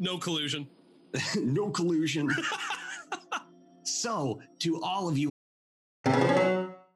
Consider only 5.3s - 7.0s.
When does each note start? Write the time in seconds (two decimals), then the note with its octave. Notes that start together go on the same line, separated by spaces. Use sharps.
6.06 C3
6.13 C#3
6.21 F3
6.29 C#4
6.37 F#3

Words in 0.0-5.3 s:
no collusion. no collusion. so, to all of you